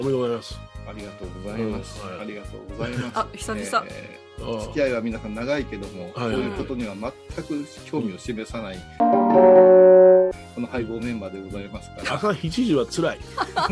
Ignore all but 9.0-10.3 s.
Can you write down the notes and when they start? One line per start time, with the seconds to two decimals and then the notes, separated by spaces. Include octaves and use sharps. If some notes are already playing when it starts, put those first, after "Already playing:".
Already playing: A#3 D4 A#4 C5
9.12 G3
9.30 F#3 G4 A4
9.55 F#3